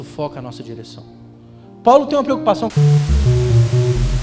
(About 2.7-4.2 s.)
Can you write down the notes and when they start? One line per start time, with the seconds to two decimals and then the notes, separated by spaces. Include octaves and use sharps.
2.76 D3
3.08 C#2
3.25 B2
3.50 A#2
3.72 B2
3.95 F1